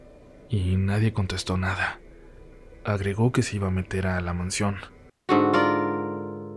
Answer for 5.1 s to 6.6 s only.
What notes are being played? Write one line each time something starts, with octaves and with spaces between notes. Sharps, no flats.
G#2 D3 F#4
F4 A#4 D5